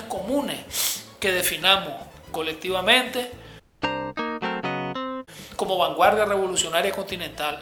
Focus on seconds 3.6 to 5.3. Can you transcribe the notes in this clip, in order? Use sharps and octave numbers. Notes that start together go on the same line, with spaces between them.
C2 D4 C5 A#5
A#3 D#4
F#3 A3 C4 A#4
C#3 F#3 B3 D#5
C4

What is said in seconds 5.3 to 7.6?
como vanguardia revolucionaria continental.